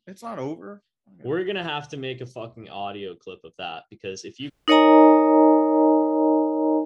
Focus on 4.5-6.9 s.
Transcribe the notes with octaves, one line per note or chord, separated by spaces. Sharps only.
D#4 A#4 C#5 D#5 G#5 A#5